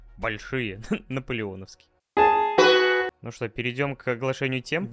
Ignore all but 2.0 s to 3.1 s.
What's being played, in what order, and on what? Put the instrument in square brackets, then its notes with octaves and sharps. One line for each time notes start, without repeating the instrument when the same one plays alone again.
[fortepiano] G#4 A5
[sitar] F#4 B4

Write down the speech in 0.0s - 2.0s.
большие, наполеоновские.